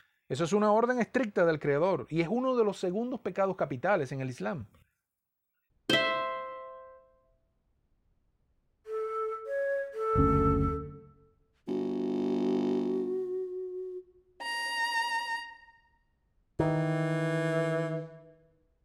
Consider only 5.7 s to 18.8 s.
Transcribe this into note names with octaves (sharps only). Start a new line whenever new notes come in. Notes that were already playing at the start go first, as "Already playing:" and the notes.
C5 E5
A4
C#5
A4
F#1 D2 C#4
G1 F#4
A#5
D#3 E3